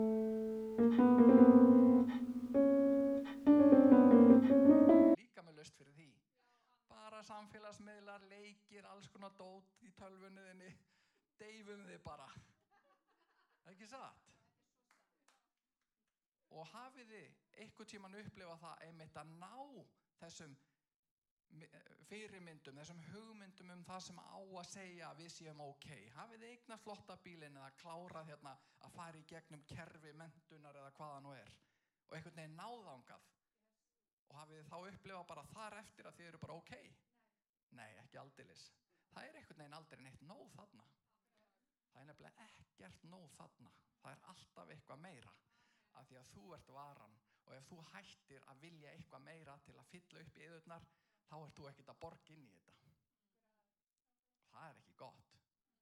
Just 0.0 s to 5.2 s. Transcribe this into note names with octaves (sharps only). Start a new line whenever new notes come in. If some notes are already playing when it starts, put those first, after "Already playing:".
Already playing: A3
A#3
B3
A#3
C4
B3
C#4
D4
C#4
C4
B3
A#3
C4
C#4
D4
D#4
E4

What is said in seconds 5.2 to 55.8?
líka með löst fyrir því. Bara samfélagsmiðlar, leikir, alls konar dót í tölfunniðinni, deyfum þið bara. Ekki satt? Og hafið þið eitthvað tíman upplifað það einmitt að ná þessum fyrirmyndum, þessum hugmyndum um það sem á að segja að við séum ok. Hafið þið eignar flotta bílinn eða klárað hérna að fara í gegnum kerfi, mentunar eða hvaða nú er og einhvern veginn náðangað og hafið þið þá upplifað bara þar eftir að þið eru bara ok? Nei, ekki aldilis. Það er einhvern veginn aldrei neitt nóð þarna. Það er nefnilega ekkert nóð þarna. Það er alltaf eitthvað meira af því að þú ert varan og ef þú hættir að vilja eitthvað meira til að fylla upp í yðurnar þá ert þú ekkert að borga inn í þetta. Það er ekki gott.